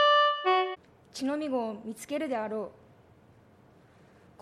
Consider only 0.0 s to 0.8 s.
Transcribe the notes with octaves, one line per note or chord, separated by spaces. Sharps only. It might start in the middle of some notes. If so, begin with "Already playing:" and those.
Already playing: D5
F#4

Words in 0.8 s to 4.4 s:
血のみ子を見つけるであろう。